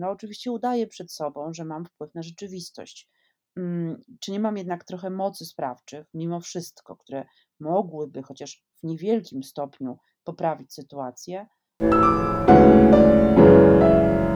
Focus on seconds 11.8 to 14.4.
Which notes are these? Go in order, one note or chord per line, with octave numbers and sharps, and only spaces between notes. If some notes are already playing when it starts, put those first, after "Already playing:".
Already playing: A1 A2 E3
E6
D6
D2 C#3 E3 G#3 F#5
D5
F#2 C#3 E3 G#3
E5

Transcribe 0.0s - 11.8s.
No oczywiście udaję przed sobą, że mam wpływ na rzeczywistość czy nie mam jednak trochę mocy sprawczych, mimo wszystko, które mogłyby chociaż w niewielkim stopniu poprawić sytuację?